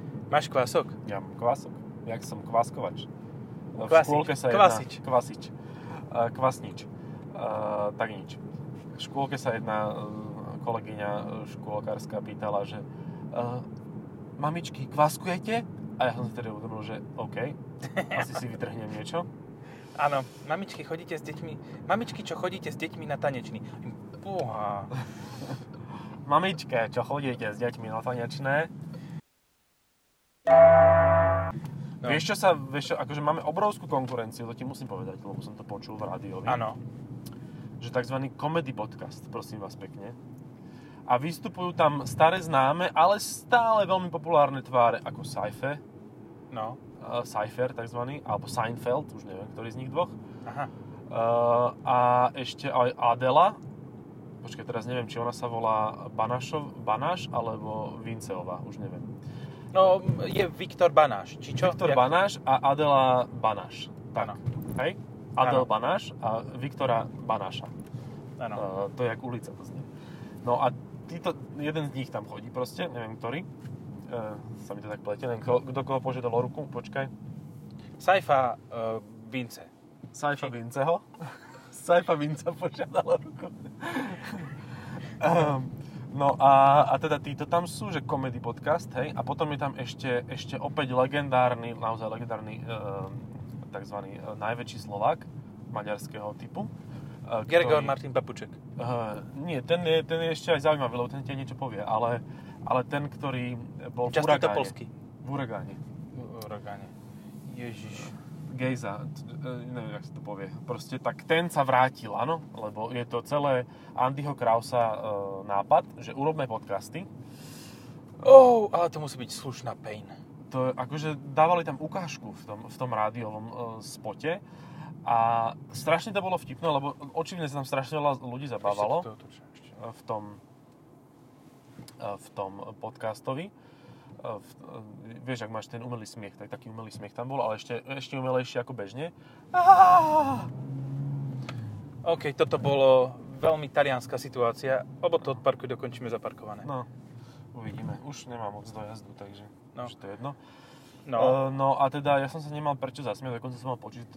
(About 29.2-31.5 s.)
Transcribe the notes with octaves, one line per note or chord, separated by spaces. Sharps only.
F#2 E3 E5 G5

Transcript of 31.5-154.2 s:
No. Vieš čo sa, vieš čo, akože máme obrovskú konkurenciu, to ti musím povedať, lebo som to počul v rádiovi. Áno. Že tzv. comedy podcast, prosím vás pekne. A vystupujú tam staré známe, ale stále veľmi populárne tváre, ako Seife, No. uh, Seifer tzv. alebo Seinfeld, už neviem, ktorý z nich dvoch. Aha. Uh, a ešte aj Adela, počkaj, teraz neviem, či ona sa volá Banašov, Banáš alebo Vinceová, už neviem. No, je Viktor Banáš. Či čo? Viktor Jak- Banáš a Adela Banáš. Tak, Áno. hej? Adel Áno. Banáš a Viktora Banáša. Áno. Uh, to je jak ulica, to znie. No a títo, jeden z nich tam chodí proste, neviem ktorý. Uh, sa mi to tak pletie, neviem, kto, kto koho požiadal o ruku, počkaj. Saifa uh, Vince. Saifa Vinceho. Saifa Vinca požiadal o ruku. um, no a, a teda títo tam sú, že comedy podcast, hej, a potom je tam ešte, ešte opäť legendárny, naozaj legendárny um, tzv. najväčší Slovák maďarského typu. e, Gregor ktorý- Martin Papuček. Uh, nie, ten je, ten je ešte aj zaujímavý, lebo ten ti niečo povie, ale, ale ten, ktorý bol v Justin Uragáne. Topolsky. V Uragáne. Uragáne. Ježiš. Gejza, e, neviem, jak sa to povie. Proste tak ten sa vrátil, áno, lebo je to celé Andyho Krausa e, nápad, že urobme podcasty. Oh, ale to musí byť slušná pain. To akože dávali tam ukážku v tom, v tom rádiovom e, spote a strašne to bolo vtipné, lebo očividne sa tam strašne veľa ľudí zabávalo. To ešte. v tom, v tom podcastovi. V, vieš, ak máš ten umelý smiech, tak taký umelý smiech tam bol, ale ešte, ešte umelejší ako bežne. OK, toto bolo veľmi talianská situácia. Obo to odparkuj, dokončíme zaparkované. No, uvidíme. Už nemám moc dojazdu, takže No. už to je jedno. No, Uh, no a teda ja som sa nemal prečo zasmiať, dokonca som mal pocit,